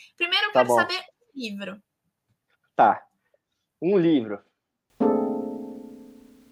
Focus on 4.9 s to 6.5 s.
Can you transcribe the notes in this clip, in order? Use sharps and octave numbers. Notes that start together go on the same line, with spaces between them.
A3 A#3 C4 D4 G#4 A4